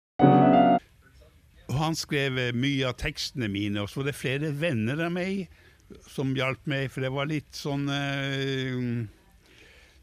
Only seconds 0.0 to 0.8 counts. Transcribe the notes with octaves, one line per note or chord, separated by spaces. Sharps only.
C#3 F#3 B3 D4 F#5
E5
F5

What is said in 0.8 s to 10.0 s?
Og han skrev eh, mye av tekstene mine, og så var det flere venner av meg som hjalp meg, for det var litt sånn eh,